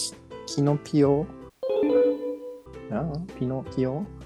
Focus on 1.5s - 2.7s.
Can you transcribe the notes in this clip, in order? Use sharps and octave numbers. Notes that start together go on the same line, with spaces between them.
C5
G#4
A4
D4
B4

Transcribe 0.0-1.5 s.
キノピオ？